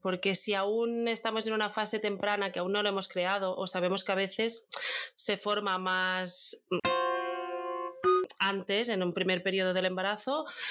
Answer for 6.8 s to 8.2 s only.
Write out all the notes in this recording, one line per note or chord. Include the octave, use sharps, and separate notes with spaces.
F4 F#4 C5
F#4 D#6 F#6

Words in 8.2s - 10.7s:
antes, en un primer periodo del embarazo,